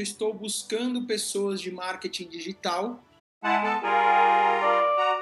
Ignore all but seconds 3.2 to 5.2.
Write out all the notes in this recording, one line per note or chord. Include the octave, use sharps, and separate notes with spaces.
G#3 E4 F#5 A5
B3 A4 A5
G3 F4 G#4 A#4
D5
F#4 A#5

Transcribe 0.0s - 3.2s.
eu estou buscando pessoas de marketing digital